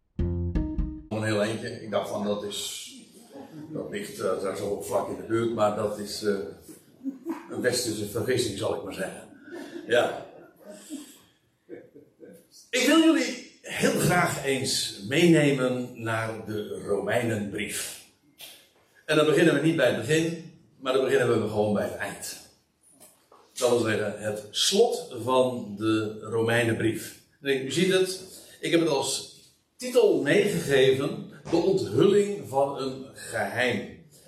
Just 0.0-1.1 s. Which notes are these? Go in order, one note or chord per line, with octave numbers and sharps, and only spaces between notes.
F2
D#4
D#4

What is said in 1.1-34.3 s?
nog een heel eentje. Ik dacht van dat is. Dat ligt uh, daar zo vlak in de buurt, maar dat is uh, een westerse vergissing, zal ik maar zeggen. Ja. Ik wil jullie heel graag eens meenemen naar de Romeinenbrief. En dan beginnen we niet bij het begin, maar dan beginnen we gewoon bij het eind. Dat wil zeggen, het slot van de Romeinenbrief. En u ziet het, ik heb het als titel meegegeven: De onthulling van een geheim.